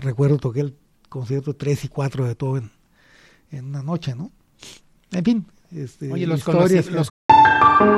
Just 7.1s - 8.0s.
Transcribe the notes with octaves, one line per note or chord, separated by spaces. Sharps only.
A5
G6
D6
G#3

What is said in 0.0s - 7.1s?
recuerdo toqué el concierto 3 y 4 de todo en, en una noche, ¿no? En fin. Este, Oye, los, los